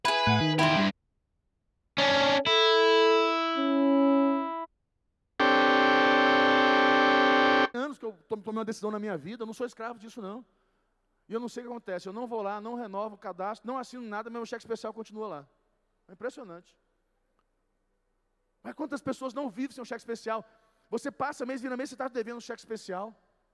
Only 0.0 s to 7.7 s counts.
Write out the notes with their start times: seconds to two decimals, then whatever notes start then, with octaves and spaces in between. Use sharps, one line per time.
0.05 E4 G#4 B4
0.27 A2 F#5
0.41 D#3
0.59 E2 E4 G4 C5
0.77 G2
1.98 C#4 D4
2.46 E4 A4
3.57 C#4
5.40 C4 D4 G4 A4 C#5 G5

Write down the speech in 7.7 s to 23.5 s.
anos que eu tomei uma decisão na minha vida, eu não sou escravo disso não. E eu não sei o que acontece, eu não vou lá, não renovo o cadastro, não assino nada, meu cheque especial continua lá. É impressionante. Mas quantas pessoas não vivem sem um cheque especial? Você passa mês, vira mês, você está devendo um cheque especial.